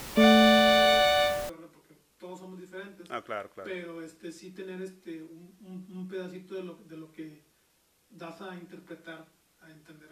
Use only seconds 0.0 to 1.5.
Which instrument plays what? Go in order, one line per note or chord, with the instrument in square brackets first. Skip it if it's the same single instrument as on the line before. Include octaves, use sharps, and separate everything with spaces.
[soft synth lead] A3 [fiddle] D5 F#5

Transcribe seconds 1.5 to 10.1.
¿verdad? porque todos somos diferentes Ah, claro, claro. pero este sí tener este un, un- un pedacito de lo, de lo que das a interpretar, a entender